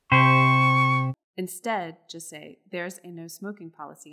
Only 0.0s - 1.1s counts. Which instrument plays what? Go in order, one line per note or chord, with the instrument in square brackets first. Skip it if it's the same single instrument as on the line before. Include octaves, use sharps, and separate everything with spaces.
[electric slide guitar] C3 G4 C5 [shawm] C#6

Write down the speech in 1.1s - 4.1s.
Instead, just say, There's a no smoking policy